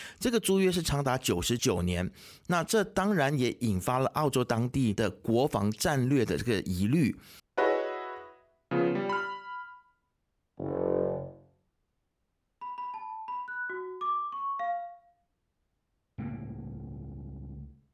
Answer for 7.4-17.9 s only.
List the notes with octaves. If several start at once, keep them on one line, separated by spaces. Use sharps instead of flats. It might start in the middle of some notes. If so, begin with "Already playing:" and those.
E4 F#4 G#4 B4 C#5 D#5
C#3 F3 B3 F4
G3
B5 F6
F#1
B5
B5
A5
B5
F#6
F#4
D6
C#6
F5
C#2 A2 G3 A#3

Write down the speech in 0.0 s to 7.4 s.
这个租约是长达九十九年。那这当然也引发了澳洲当地的国防战略的这个疑虑。